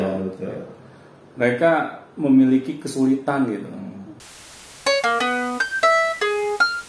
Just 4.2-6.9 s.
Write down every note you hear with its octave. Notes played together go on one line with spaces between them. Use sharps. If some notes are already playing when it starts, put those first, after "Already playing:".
C#5
A#3
B3
G6
E5
G#4
F6